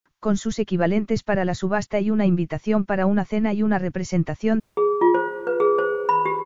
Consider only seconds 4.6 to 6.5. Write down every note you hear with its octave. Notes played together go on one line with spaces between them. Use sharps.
G#4
F4
C5
B4
G#4
C5
B5
G4